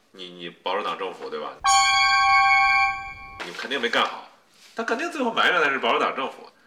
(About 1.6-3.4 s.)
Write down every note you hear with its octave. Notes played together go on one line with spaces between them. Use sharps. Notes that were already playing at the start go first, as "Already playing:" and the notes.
G5 C#6 C#7 D7